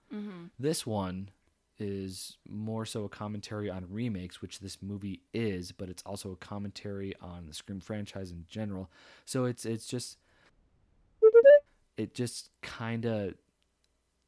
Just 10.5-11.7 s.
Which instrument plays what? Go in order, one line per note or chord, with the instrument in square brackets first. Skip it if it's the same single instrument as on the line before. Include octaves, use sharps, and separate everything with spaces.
[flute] A4
A#4
C#5
D5